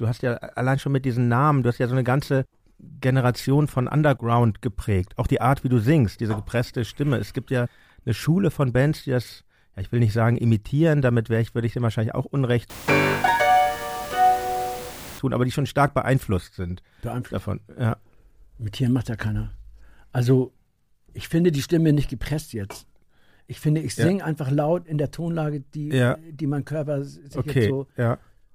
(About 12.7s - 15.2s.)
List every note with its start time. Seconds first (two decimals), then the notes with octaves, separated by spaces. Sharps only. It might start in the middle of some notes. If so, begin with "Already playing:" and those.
12.88 G1 D3 C#4 G4 C#5 D7
13.24 F4 F#5 A#5 G#6
13.40 A#4 D5 F#5
14.11 B3 F#4